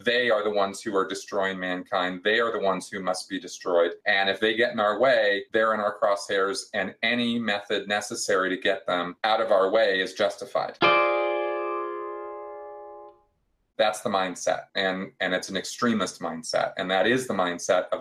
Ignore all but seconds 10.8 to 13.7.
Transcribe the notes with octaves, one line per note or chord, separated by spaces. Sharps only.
F4 G#4 C5 D5 D#5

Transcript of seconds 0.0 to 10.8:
They are the ones who are destroying mankind. They are the ones who must be destroyed. And if they get in our way, they're in our crosshairs, and any method necessary to get them out of our way is justified.